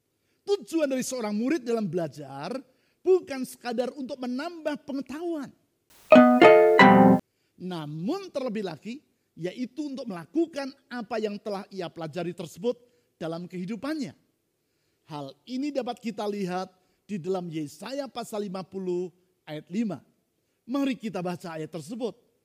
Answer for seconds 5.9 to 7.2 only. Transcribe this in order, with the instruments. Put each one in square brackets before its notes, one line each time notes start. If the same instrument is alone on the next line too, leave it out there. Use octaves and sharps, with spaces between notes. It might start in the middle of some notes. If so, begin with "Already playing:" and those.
[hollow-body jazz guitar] B3 D#5
F4 A4 D#5
F2 B2 G3 C4 B5